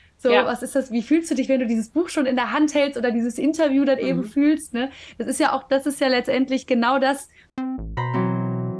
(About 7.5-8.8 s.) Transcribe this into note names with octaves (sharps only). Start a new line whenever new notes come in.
C4
A1
B2 C5 A#5 B5
E3 F#3 C4